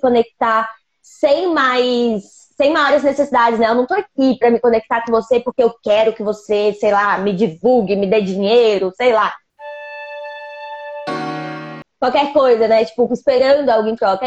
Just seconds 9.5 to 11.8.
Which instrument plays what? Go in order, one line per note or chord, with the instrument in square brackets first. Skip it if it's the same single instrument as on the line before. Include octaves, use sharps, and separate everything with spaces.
[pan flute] D5 [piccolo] A5
[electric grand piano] D#3 A#3 C#4 [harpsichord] F#4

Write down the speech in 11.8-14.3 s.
qualquer coisa, né? Tipo, esperando alguém troca.